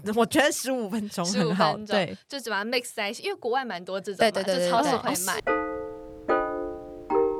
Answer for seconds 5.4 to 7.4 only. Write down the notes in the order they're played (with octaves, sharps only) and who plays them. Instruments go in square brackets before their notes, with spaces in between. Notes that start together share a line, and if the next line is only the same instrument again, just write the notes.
[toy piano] D#4 A4 C5 F5 A5
D4 F4 A4 C5 D#5 G5
D#4 G4 A#4 G5 A#5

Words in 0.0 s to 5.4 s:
我觉得十五分钟很好，对。就只把它 mix 在一起，因为国外蛮多这种嘛，对对对超市对会卖。